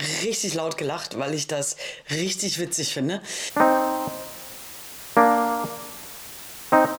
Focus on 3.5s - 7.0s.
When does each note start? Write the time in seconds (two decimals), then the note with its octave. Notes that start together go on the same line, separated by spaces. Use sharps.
3.57 D4
3.60 C4 D#4
5.17 A#3 D4
6.72 C4 D#4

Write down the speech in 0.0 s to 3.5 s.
richtig laut gelacht, weil ich das richtig witzig finde.